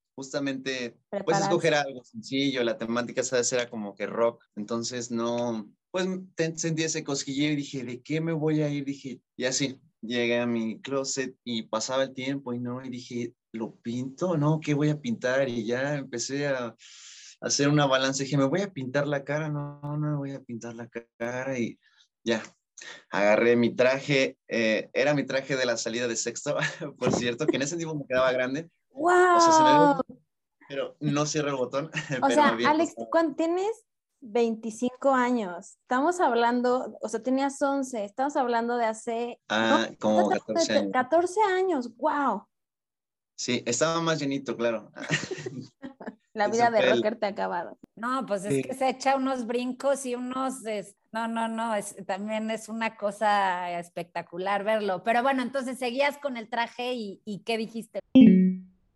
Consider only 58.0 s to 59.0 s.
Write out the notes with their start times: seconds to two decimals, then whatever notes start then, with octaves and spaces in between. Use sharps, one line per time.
58.15 C4
58.21 A3
58.27 F#3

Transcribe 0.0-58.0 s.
justamente pues escoger algo sencillo, la temática sabes era como que rock, entonces no, pues sentí ese cosquilleo y dije, ¿de qué me voy a ir? Dije, y así, llegué a mi closet y pasaba el tiempo y no, y dije, ¿lo pinto? No, ¿qué voy a pintar? Y ya empecé a hacer una balanza. Dije, ¿me voy a pintar la cara? No, no me voy a pintar la cara. Y ya, agarré mi traje. Eh, era mi traje de la salida de sexto, por cierto, que en ese tiempo me quedaba grande. ¡Wow! pero no cierro el botón. O sea, Alex, ¿cuánto tienes? 25 años. Estamos hablando, o sea, tenías 11, estamos hablando de hace... Ah, como 14 años. 14 años, wow. Sí, estaba más llenito, claro. La vida de rocker te ha acabado. No, pues es que se echa unos brincos y unos, no, no, no, es, también es una cosa espectacular verlo. Pero bueno, entonces seguías con el traje y, y ¿qué dijiste?